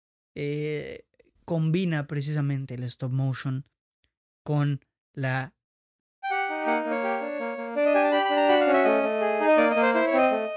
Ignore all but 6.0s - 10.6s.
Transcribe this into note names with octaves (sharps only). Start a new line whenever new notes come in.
G5
G4 F#5
D#4
A#3 F#5
A#3
C#5
G4
D4
A#3
A#3
D4 D5
D#5
G4 G#5
A5
G4 B5
D4 B5
A#5
F#4 B5
F5
C#4
E5
A3 D#5
A3
G#4
D#4
D#5
A#3 D5
D#5
A#3
C5
E4 C5
C#5
C4
D#5
A3